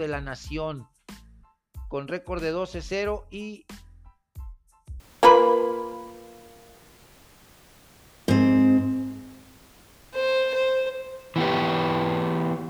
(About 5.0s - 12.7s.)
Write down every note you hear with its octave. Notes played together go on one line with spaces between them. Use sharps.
A#3 F4 B4 B5
G#2 C4
C5
C5
E3 B3 G4